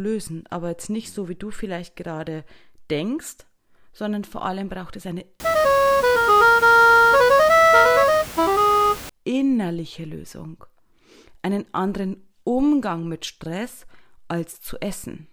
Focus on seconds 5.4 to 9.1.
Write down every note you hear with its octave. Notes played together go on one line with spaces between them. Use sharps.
E5
D#5
C#5
B4
A#4
G#4
A#4
A#4
C#5
B4
C#5
D#5
E5
A#4
B4
C#5
D#5
E4
G4
G#4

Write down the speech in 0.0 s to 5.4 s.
lösen, aber jetzt nicht so, wie du vielleicht gerade denkst, sondern vor allem braucht es eine